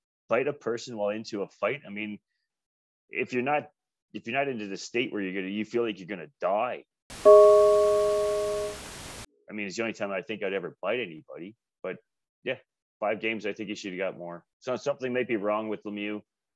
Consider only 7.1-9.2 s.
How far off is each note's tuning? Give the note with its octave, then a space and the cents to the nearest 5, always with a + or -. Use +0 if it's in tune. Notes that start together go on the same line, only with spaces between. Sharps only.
G#4 +0 D#5 +0 C#6 +0